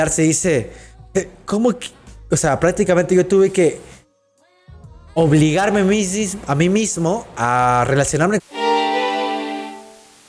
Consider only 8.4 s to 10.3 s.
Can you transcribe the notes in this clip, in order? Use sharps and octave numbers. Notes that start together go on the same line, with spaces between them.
A3 D4 G4 A#4
B4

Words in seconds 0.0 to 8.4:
arce y dice, eh, ¿cómo? que-?" O sea, prácticamente yo tuve que obligarme a mí, mismo a relacionarme